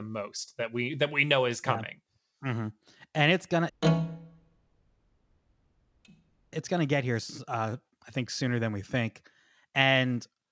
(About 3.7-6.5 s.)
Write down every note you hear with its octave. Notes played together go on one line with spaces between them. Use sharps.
D#3 E3 C#4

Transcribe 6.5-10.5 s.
it's gonna get here. Uh, I think sooner than we think. And